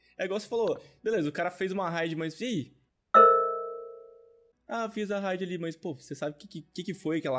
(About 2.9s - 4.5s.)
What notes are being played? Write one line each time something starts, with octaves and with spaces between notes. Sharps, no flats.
A4 A#4 C5 D#5 E5 E6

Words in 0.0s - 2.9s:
é igual você falou, beleza, o cara fez uma raid, mas e aí?